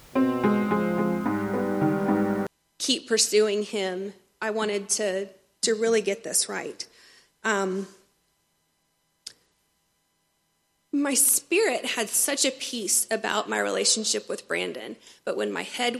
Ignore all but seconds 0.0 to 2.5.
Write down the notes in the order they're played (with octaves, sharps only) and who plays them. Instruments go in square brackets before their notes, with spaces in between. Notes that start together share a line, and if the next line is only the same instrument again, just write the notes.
[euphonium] B2 [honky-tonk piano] C4
[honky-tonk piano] G#3
[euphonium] F3 [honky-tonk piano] G#3
[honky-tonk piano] G#3
[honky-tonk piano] G#2 [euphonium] G3
[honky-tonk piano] B3
D#3
G#2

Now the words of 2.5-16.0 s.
keep pursuing Him. I wanted to, to really get this right. Um, my spirit had such a peace about my relationship with Brandon, but when my head